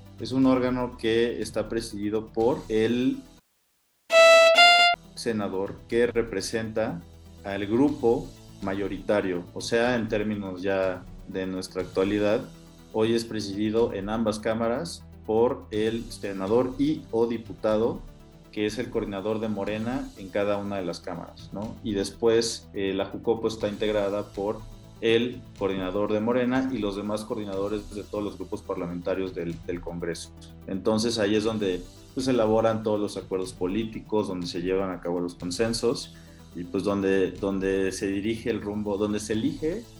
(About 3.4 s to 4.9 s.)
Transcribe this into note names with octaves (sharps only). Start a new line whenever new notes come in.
E5
F5